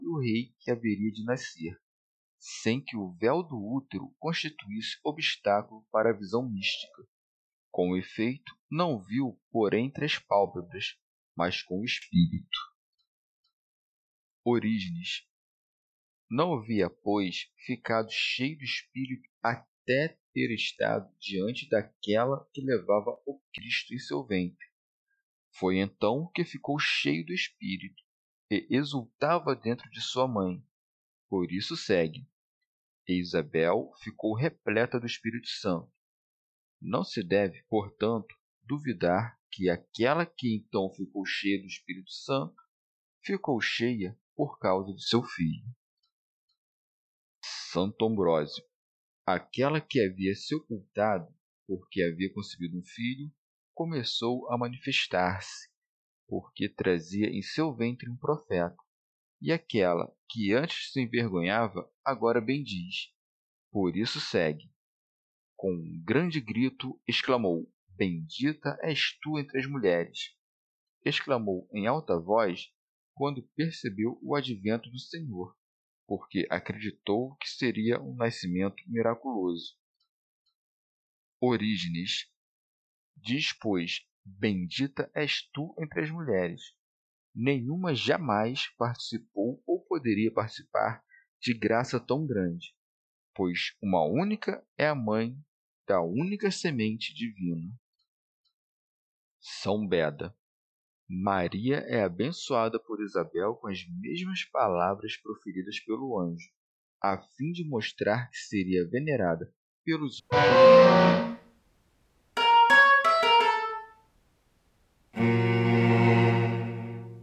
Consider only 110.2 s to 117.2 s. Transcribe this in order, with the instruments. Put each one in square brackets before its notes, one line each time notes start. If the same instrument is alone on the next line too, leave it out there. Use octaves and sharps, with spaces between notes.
[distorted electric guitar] D3 B3 [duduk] B4
[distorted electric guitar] B2 F#4 [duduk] C5
[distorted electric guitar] F2 A#3
[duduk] F#3
[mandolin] A#4
C#5
E5
A#4
A4
[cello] A#2 F#3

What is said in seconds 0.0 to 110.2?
e o rei que haveria de nascer, sem que o véu do útero constituísse obstáculo para a visão mística. Com efeito, não viu por entre as pálpebras, mas com o espírito. Orígenes. Não havia, pois, ficado cheio do espírito até ter estado diante daquela que levava o Cristo em seu ventre. Foi então que ficou cheio do Espírito e exultava dentro de sua mãe. Por isso segue. E Isabel ficou repleta do Espírito Santo. Não se deve, portanto, duvidar que aquela que então ficou cheia do Espírito Santo ficou cheia por causa de seu filho. Santo Ambrósio Aquela que havia se ocultado, porque havia concebido um filho, começou a manifestar-se, porque trazia em seu ventre um profeta. E aquela que antes se envergonhava, agora bendiz. Por isso segue. Com um grande grito, exclamou: Bendita és tu entre as mulheres. Exclamou em alta voz quando percebeu o advento do Senhor porque acreditou que seria um nascimento miraculoso. Orígenes diz, pois, Bendita és tu entre as mulheres. Nenhuma jamais participou ou poderia participar de graça tão grande, pois uma única é a mãe da única semente divina. São Beda Maria é abençoada por Isabel com as mesmas palavras proferidas pelo anjo, a fim de mostrar que seria venerada pelos